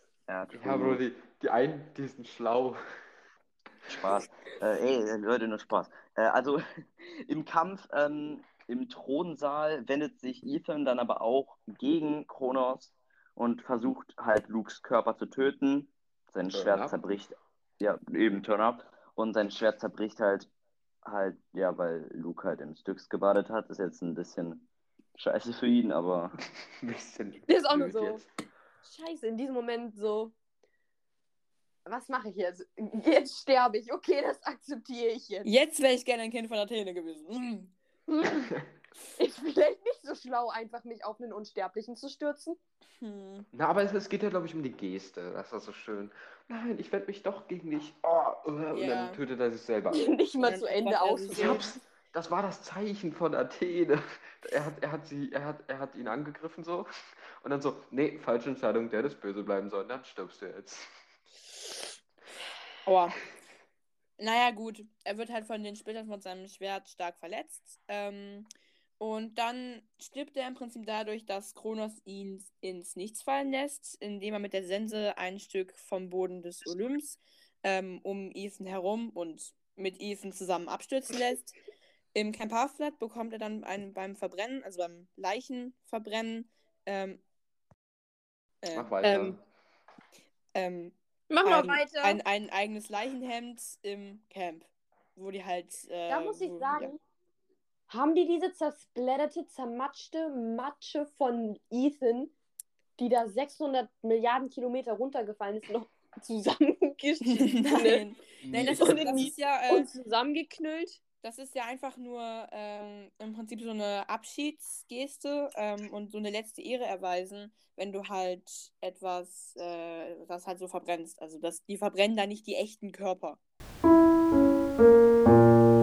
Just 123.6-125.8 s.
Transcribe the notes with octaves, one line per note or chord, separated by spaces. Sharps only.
E4
C#4
A#3
A#2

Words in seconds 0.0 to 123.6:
Ja, Ja, Bro, die, die einen, die sind schlau. Spaß. Äh, ey, Leute, nur Spaß. Äh, also im Kampf ähm, im Thronsaal wendet sich Ethan dann aber auch gegen Kronos und versucht halt Lukes Körper zu töten. Sein Turn Schwert up. zerbricht. Ja, eben Turn up. Und sein Schwert zerbricht halt halt, ja, weil Luke halt im Styx gebadet hat. Ist jetzt ein bisschen scheiße für ihn, aber Ein bisschen. Der ist auch nur so. jetzt. Scheiße, in diesem Moment so. Was mache ich jetzt? Jetzt sterbe ich. Okay, das akzeptiere ich jetzt. Jetzt wäre ich gerne ein Kind von Athene gewesen. Mm. Ist vielleicht nicht so schlau, einfach mich auf einen Unsterblichen zu stürzen. Hm. Na, aber es, es geht ja, glaube ich, um die Geste. Das war so schön. Nein, ich werde mich doch gegen dich. Oh, äh, und Ja. dann tötet er sich selber. nicht mal Ja, zu Ende aus. so. Ich hab's. Das war das Zeichen von Athene. Er hat, er hat sie, er hat, er hat ihn angegriffen so. Und dann so, nee, falsche Entscheidung, der das böse bleiben soll. Dann stirbst du jetzt. Aua. Naja, gut. Er wird halt von den Splittern von seinem Schwert stark verletzt. Ähm, und dann stirbt er im Prinzip dadurch, dass Kronos ihn ins Nichts fallen lässt, indem er mit der Sense ein Stück vom Boden des Olymps ähm, um Ethan herum und mit Ethan zusammen abstürzen lässt. Im Camp Half-Blood bekommt er dann einen, beim Verbrennen, also beim Leichenverbrennen, ähm, äh, Mach weiter. ähm, ähm, Mach mal ein, weiter. Ein, ein eigenes Leichenhemd im Camp. Wo die halt. Äh, da muss ich wo, sagen, haben die diese zersplatterte, zermatschte Matsche von Ethan, die da 600 Milliarden Kilometer runtergefallen ist, noch Ja. zusammengeschnitten Nein. Nein, das, ist, das ist ja. Äh, und zusammengeknüllt? Das ist ja einfach nur ähm, im Prinzip so eine Abschiedsgeste ähm, und so eine letzte Ehre erweisen, wenn du halt etwas, äh, das halt so verbrennst. Also das, die verbrennen da nicht die echten Körper.